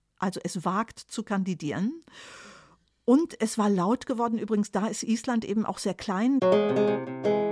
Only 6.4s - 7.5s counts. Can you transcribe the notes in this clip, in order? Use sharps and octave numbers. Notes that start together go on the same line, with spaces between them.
F#3
E2 G#3
C3
G#3
C3
C3
E3 G#3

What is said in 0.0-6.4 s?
also es wagt zu kandidieren. Und es war laut geworden. Übrigens, da ist Island eben auch sehr klein.